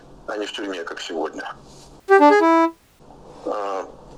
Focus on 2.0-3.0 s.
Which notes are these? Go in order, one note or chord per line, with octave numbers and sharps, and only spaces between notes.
G4
D4
G#4
E4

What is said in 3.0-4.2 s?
Э,